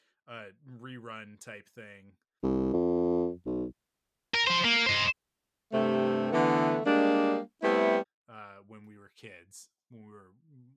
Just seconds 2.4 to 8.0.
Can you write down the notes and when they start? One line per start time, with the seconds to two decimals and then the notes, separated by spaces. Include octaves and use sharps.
2.43 C2
2.74 F2
3.46 B1
4.34 A#4
4.47 F3 C5
4.64 A#3
4.86 C5 D#5
5.73 G2 C3 A3
6.33 D3 E3 A3 B3
6.86 G3 G#3 A#3 D4
7.63 G3 A3 B3 C4 E4